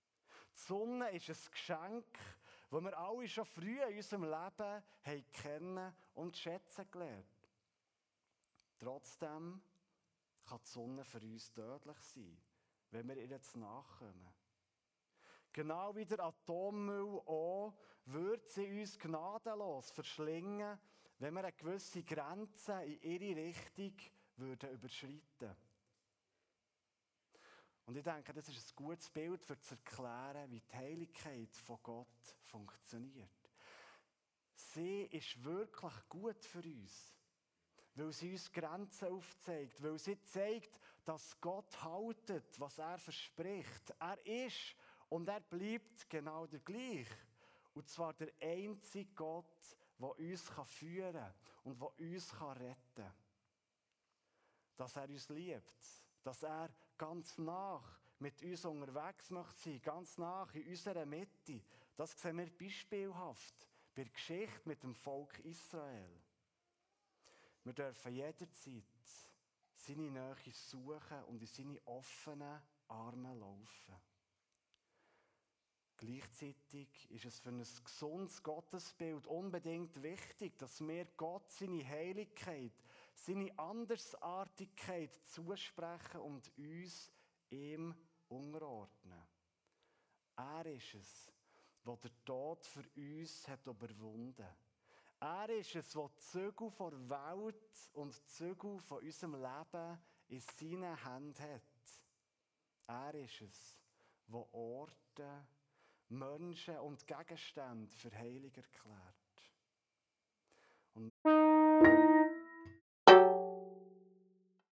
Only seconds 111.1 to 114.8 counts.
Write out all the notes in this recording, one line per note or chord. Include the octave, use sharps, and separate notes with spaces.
D#4
E4 A#6
F#3 G4 A4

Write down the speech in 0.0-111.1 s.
Die Sonne ist ein Geschenk, das wir alle schon früh in unserem Leben haben kennen und schätzen gelernt. Trotzdem kann die Sonne für uns tödlich sein, wenn wir ihr jetzt nachkommen. Genau wie der Atommüll auch, wird sie uns gnadenlos verschlingen, wenn wir eine gewisse Grenze in ihre Richtung würden überschreiten Und ich denke, das ist ein gutes Bild, für zu erklären, wie die Heiligkeit von Gott funktioniert. Sie ist wirklich gut für uns, weil sie uns Grenzen aufzeigt, weil sie zeigt, dass Gott haltet, was er verspricht. Er ist und er bleibt genau der gleich. Und zwar der einzige Gott, der uns führen kann und der uns retten kann. Dass er uns liebt, dass er ganz nach mit uns unterwegs möchte sein, ganz nach in unserer Mitte. Das sehen wir beispielhaft bei der Geschichte mit dem Volk Israel. Wir dürfen jederzeit seine Nähe suchen und in seine offenen Arme laufen. Gleichzeitig ist es für ein gesundes Gottesbild unbedingt wichtig, dass wir Gott seine Heiligkeit, seine Andersartigkeit zusprechen und uns ihm unterordnen. Er ist es, der den Tod für uns hat überwunden. Er ist es, der Zügel von der Welt und Zügel von unserem Leben in seinen Händen hat. Er ist es, der Orte, Menschen und Gegenstände für heilig erklärt. Und